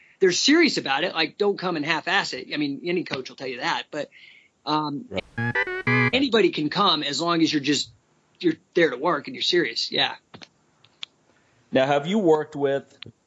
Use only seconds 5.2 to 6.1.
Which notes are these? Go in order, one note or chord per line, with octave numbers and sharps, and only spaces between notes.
A#2 G#5
G4 B4 A5 B5
F#4
B2 G#4 B5 C6 D6